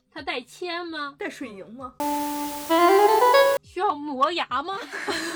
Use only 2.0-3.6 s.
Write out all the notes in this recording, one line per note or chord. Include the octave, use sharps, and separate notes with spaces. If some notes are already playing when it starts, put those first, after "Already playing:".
Already playing: D4
E4
F4
G4
G#4
A4
B4
C#5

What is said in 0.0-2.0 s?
它带铅吗？带水银吗？